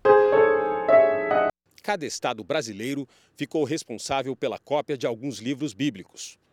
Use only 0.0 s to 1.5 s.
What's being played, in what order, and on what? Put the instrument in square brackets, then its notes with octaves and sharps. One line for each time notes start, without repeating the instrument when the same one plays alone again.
[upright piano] G#4 C5
A4 C#5
C#5 E5
D#5 F#5